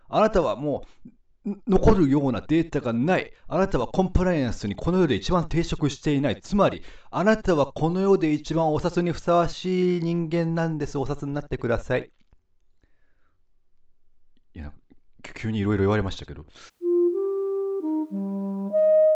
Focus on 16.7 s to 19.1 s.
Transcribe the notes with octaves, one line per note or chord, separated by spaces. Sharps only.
F4
G4
D#4
G3
D#5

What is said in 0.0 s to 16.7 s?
あなたはもう、残るようなデータがない。あなたはコンプライアンスにこの世で一番抵触していない。つまり、あなたはこの世で一番お札にふさわしい人間なんです。お札になってくださ。いや、急にいろいろ言われましたけど、